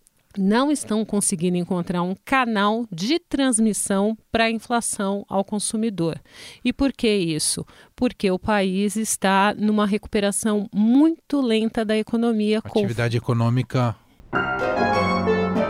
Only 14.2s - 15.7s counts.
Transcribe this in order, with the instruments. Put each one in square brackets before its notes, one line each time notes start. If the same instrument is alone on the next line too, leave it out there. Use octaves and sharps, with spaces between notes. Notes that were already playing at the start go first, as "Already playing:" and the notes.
[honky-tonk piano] C2 F6
[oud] F4 C5 D#5
[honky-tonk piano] G2 A#2 G#3 [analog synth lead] G#5
[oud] F#2 F#3 C5 [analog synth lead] C#6
[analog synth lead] A4
[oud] D#2 D#4 D5 [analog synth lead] A3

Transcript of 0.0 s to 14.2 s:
não estão conseguindo encontrar um canal de transmissão para a inflação ao consumidor. E por que isso? Porque o país está numa recuperação muito lenta da economia. Atividade com... econômica